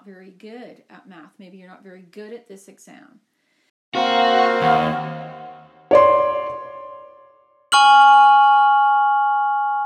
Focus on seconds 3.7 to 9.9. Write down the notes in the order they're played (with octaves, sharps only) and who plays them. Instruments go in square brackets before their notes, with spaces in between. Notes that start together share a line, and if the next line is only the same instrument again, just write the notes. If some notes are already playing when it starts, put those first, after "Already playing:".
[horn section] A#3 C4 F5 [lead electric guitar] F#4
[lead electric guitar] D#2 [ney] F#5
[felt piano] C#5 D5 C6
[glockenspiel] G#5 C#6 F6 F#7